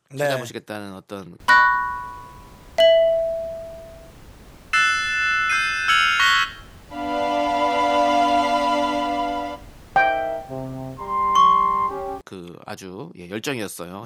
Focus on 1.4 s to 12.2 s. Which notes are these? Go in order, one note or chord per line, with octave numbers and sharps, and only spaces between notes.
B5 C#6 F#6 A#6
E5 F#7
E6 F#6 A6 C7 E7
E6 G6 C7 D#7
E6 F6 G#6 C#7 F7 F#7
C#6 F#6 A#6 B6 G7
B3 D4 F5 B5
D#4 A#4 E5 G5
C3
G3 A#5 C6
C#6
C#4 G4